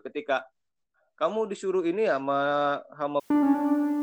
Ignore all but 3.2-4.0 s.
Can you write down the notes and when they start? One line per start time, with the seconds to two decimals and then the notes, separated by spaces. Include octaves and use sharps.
3.30 D4
3.42 C#4
3.54 D4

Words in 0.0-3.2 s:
Ketika kamu disuruh ini sama sama